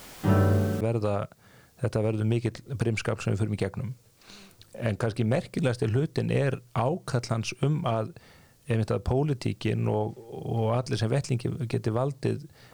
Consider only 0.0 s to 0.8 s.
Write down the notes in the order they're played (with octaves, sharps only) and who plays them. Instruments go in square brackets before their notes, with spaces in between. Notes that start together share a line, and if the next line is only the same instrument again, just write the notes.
[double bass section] G2 [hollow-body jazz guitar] D#3 F#3 A3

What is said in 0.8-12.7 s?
verða þetta verður mikill brimskap sem við fyrir í gegnum en kannski merkilegasti hlutin er ákallans um að einmitt að pólitíkin og, og allir sem vellingi geti valdið